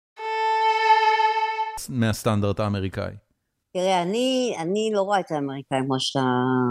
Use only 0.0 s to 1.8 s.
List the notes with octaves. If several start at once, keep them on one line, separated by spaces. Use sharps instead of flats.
A4